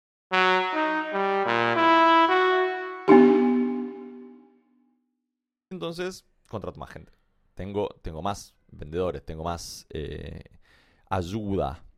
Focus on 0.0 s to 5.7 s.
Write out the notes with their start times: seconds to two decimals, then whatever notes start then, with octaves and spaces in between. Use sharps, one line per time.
0.32 F#3
0.74 D#4
1.13 G3
1.46 A#2
1.76 E4
2.28 F#4
3.08 B3 D4 D#4 G4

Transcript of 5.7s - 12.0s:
entonces contrato más gente tengo tengo más vendedores tengo más eh, ayuda